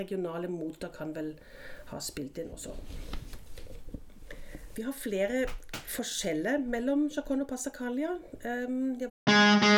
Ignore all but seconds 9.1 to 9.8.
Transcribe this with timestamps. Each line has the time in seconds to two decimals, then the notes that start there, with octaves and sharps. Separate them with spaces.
9.28 G#3
9.62 G#3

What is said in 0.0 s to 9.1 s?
regionale motet kan vel ha spilt inn også. Vi har flere forskjeller mellom chacon og passacalia. Um, jeg